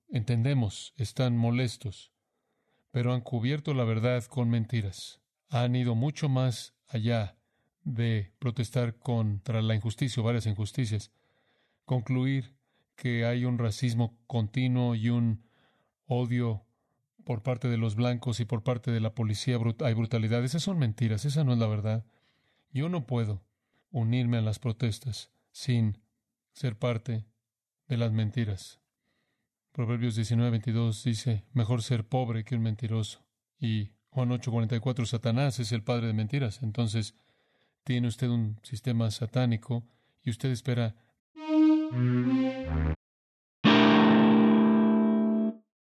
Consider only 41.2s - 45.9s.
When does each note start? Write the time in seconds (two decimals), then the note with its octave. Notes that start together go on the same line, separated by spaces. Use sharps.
41.35 D#4
41.90 B2
42.21 C4
42.62 D#2
43.65 A3 D4 E4 G4 A#4